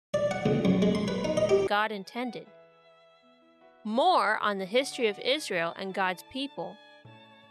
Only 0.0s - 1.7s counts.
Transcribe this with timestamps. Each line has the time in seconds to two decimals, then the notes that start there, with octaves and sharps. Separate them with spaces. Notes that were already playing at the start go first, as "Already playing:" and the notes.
0.14 D5
0.31 F#5
0.46 C#2
0.65 F#2
0.82 G#3
0.95 C6
1.08 B4
1.25 D#4
1.37 D#5
1.49 G4